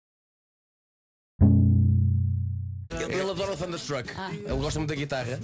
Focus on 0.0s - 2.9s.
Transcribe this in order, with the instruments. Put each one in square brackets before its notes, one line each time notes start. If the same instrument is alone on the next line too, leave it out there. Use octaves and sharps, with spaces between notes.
[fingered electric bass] F#2 B2 G#3 C#4